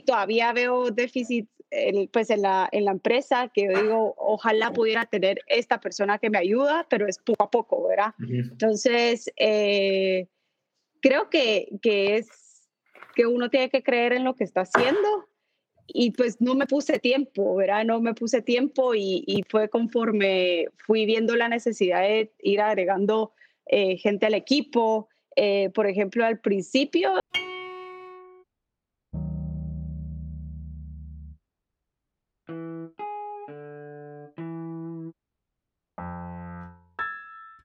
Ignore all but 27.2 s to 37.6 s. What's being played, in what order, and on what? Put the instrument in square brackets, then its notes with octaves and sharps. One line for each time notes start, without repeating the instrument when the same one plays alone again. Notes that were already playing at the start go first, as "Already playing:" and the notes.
[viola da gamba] F#4 [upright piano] C#7 F7 G7
[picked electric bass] D2 D#3 F#3
[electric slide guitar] E3
G#4
D3
E3
[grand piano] F2
E6 G#6 A6